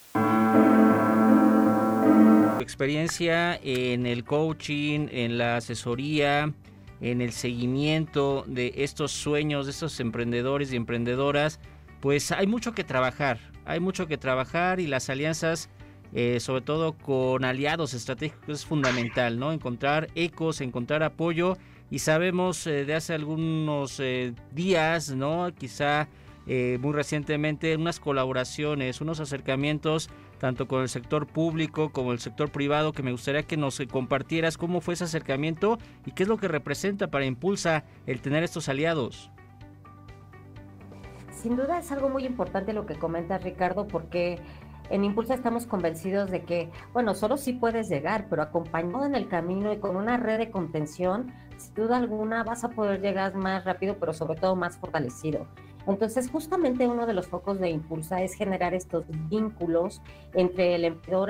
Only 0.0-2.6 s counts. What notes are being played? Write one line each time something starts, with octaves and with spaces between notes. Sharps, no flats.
A2
A3 C4 D#4
A2
A3 C4 D#4
A2
A3 C4 D#4
A2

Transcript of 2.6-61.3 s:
experiencia en el coaching, en la asesoría, en el seguimiento de estos sueños, de estos emprendedores y emprendedoras, pues hay mucho que trabajar, hay mucho que trabajar y las alianzas, eh, sobre todo con aliados estratégicos, es fundamental, ¿no? Encontrar ecos, encontrar apoyo y sabemos eh, de hace algunos eh, días, ¿no? Quizá muy recientemente unas colaboraciones, unos acercamientos tanto con el sector público como el sector privado, que me gustaría que nos compartieras cómo fue ese acercamiento y qué es lo que representa para Impulsa el tener estos aliados sin duda es algo muy importante lo que comenta Ricardo, porque en Impulsa estamos convencidos de que, bueno, solo sí puedes llegar, pero acompañado en el camino y con una red de contención, sin duda alguna vas a poder llegar más rápido, pero sobre todo más fortalecido. Entonces, justamente uno de los focos de Impulsa es generar estos vínculos entre el emprendedor,